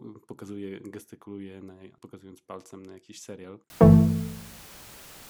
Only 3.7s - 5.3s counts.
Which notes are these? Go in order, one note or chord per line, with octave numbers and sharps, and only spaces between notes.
G1 E3 A3